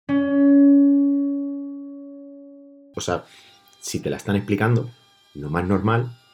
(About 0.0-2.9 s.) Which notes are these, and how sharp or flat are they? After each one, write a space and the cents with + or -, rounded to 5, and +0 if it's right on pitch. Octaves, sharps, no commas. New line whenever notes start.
C#4 +25